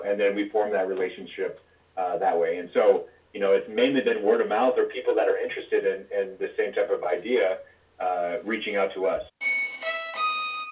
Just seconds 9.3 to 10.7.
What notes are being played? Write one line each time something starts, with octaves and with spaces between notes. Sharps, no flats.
C#7
E5
D#6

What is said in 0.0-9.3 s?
And then we form that relationship uh, that way. And so, you know, it's mainly been word of mouth or people that are interested in, in the same type of idea uh, reaching out to us.